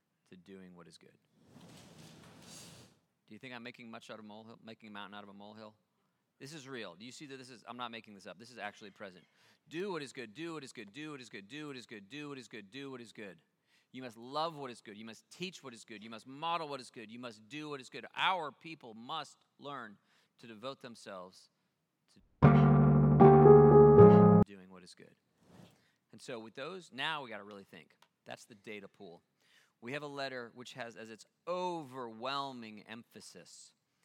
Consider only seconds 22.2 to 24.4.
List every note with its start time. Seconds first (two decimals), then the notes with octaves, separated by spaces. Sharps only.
22.43 D2 D3 G3 A#3
23.20 D2 D3 G3 A#3 G4
23.45 G#4
23.71 G#4
23.98 A1 A2 F3 G#3 G#4